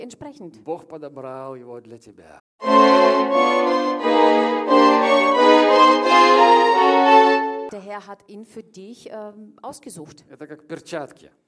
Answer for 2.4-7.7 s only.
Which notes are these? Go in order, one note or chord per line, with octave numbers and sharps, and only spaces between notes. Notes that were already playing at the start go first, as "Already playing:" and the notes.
A3 C#4 F#4 C5 C6
B3 D4 F4 C#5 C#6
C5 C6
A#3 D#4 G#4 B4 B5
A#3 D4 G4 C5 C6
C#5 C#6
B3 D#4 G#4 B4 B5
C5 C6
C4 F4 G#4 C5 C6
A#4 A#5
C#4 F#4 A4
A4 A5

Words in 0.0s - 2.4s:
entsprechend. Бог подобрал его для тебя.